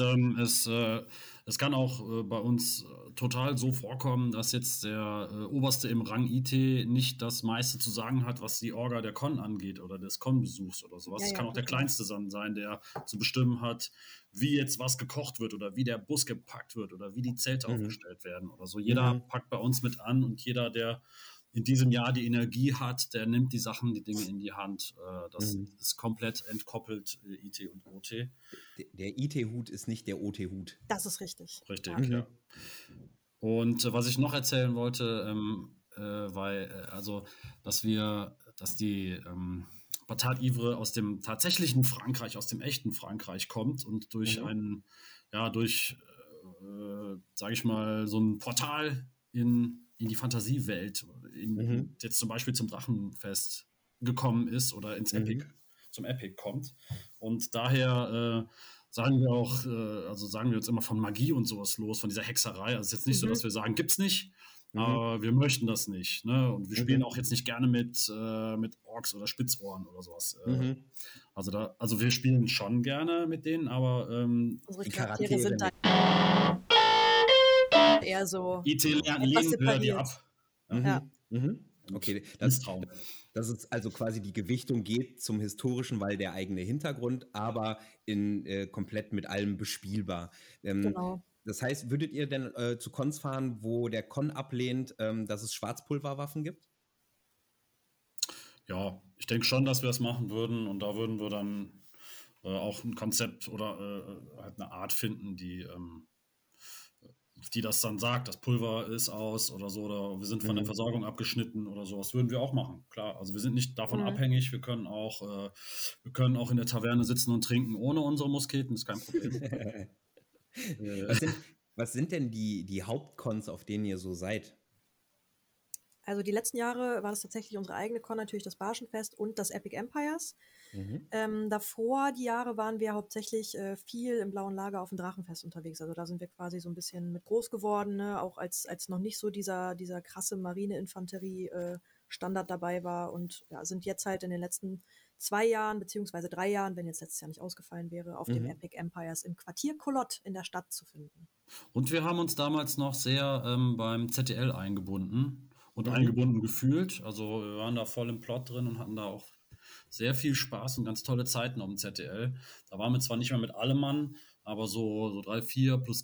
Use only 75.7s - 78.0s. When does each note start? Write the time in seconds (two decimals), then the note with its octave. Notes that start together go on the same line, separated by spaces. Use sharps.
75.85 E2 F#3
76.71 A#4 A5
77.29 C5
77.73 D4 E5